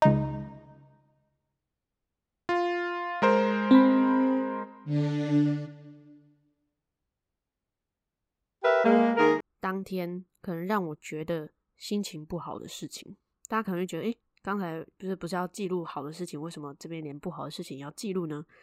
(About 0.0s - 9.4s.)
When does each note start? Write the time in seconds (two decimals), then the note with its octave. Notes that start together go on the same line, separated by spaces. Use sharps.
0.02 C#2 D#4
2.49 F4
3.22 G#3 A#4 C5
3.71 C4 B5
4.85 D3 D4
8.64 G4 A#4 B4 E5
8.83 G#3 A#3
9.17 D#3 G#4 A#4